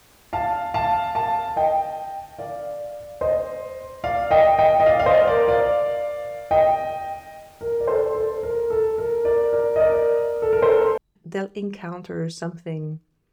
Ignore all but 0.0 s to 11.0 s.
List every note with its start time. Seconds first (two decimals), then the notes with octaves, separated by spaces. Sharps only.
0.33 F5 A5
0.74 F5 A5
1.15 F5 A5
1.56 D#5 G5
2.39 D5 F5
3.21 C5 D#5
4.04 D5 F5
4.31 D#5 G5
4.59 D#5 G5
4.80 D#5
4.86 D5 F5
5.00 F5
5.06 C5 D#5
5.27 A#4 D5
5.48 D5 F5
6.51 D#5 G5
7.61 A#4
7.80 D5
7.87 A4 C5
8.15 A4
8.43 A#4
8.70 A4
8.98 A#4
9.25 A#4 D5
9.53 A#4 D5
9.76 D#5
9.80 A#4 D5
10.42 A4
10.53 A#4
10.62 A4 C5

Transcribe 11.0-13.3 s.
They'll encounter something